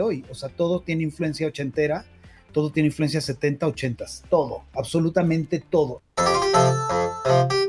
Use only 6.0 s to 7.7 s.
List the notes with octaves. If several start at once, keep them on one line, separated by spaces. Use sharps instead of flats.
F2 A4
G4
F4
G4
C3 F3 A4
F2
C3 F3
G4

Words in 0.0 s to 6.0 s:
hoy. O sea, todo tiene influencia ochentera, todo tiene influencia 70, 80, todo, absolutamente todo.